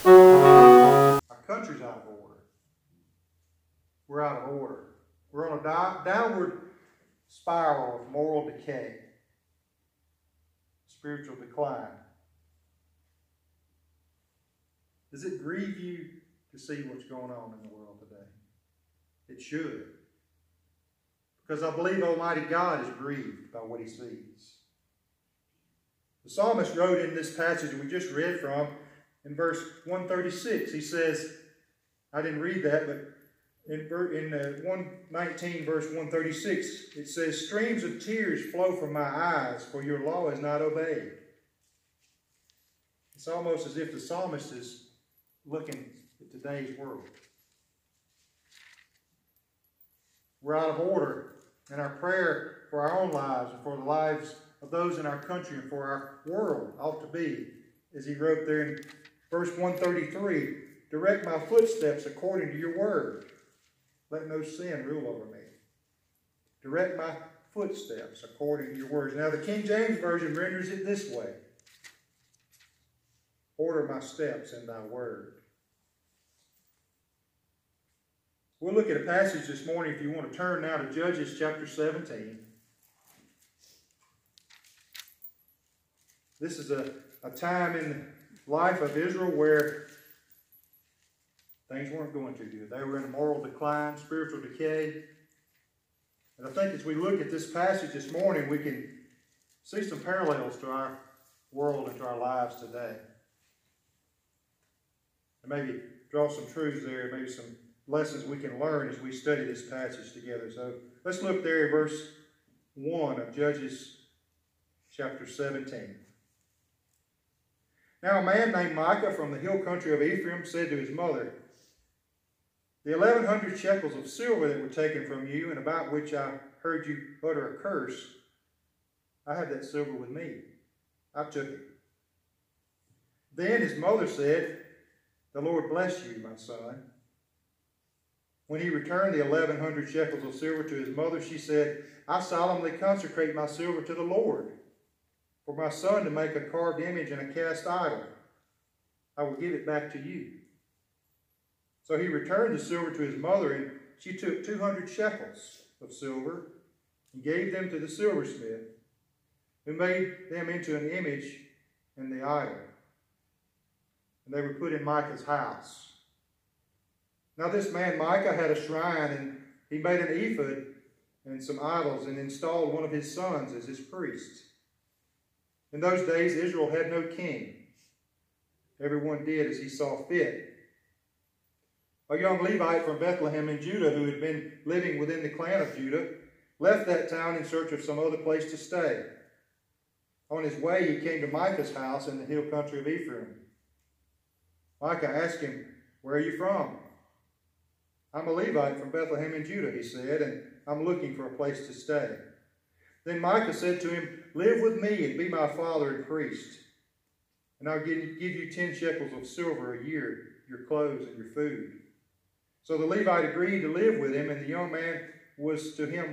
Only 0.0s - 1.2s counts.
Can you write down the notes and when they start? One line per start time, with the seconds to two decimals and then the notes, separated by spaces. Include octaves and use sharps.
0.06 F#3 F#4
0.31 C#3
0.43 F#4
0.55 B3
0.81 C#3